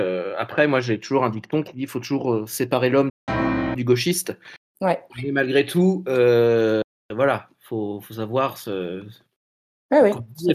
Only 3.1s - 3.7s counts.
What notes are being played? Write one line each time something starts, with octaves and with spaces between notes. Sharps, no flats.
B1 A2 F#3 C4 E4